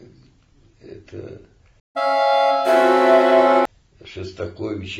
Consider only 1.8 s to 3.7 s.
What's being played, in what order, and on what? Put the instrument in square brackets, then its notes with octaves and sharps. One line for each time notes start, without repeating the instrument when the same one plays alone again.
[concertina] C#4 E5 F5
[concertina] C4 C#4 A4 [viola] F4 F#4 [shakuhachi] E5